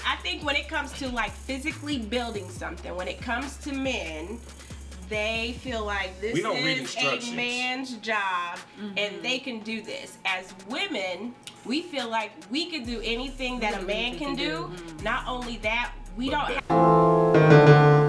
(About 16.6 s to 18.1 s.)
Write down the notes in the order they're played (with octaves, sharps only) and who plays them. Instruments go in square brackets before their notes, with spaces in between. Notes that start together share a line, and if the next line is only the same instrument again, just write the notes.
[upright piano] E3 [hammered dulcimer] A3 C4 F4
[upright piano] D#3
D3
D3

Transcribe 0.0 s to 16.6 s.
I think when it comes to like physically building something, when it comes to men, they feel like this We don't read is a man's job and they can do this. As women, we feel like we can do anything that a mm-hmm. man can do. Mm-hmm. Not only that, we But don't better.